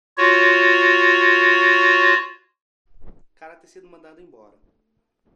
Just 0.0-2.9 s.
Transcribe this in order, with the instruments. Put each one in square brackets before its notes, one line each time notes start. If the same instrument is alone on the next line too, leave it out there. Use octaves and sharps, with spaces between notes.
[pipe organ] F4 F#4 C#5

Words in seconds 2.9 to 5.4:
cara ter sido mandado embora.